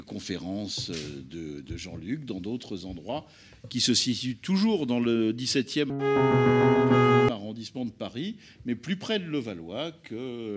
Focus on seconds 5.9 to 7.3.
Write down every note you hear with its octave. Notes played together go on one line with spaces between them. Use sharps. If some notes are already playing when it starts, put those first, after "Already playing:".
Already playing: C#3
G#4
C3
B2
B2
C3
C3
B2 G#4
A#2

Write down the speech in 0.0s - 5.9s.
conférences euh, de, Jean-Luc dans d'autres endroits qui se situent toujours dans le 17e